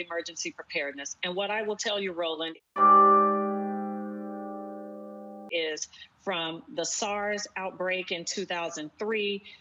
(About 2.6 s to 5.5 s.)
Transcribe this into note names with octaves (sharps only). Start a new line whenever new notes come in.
G#2 G4 D5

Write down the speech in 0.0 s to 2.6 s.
emergency preparedness. And what I will tell you, Roland,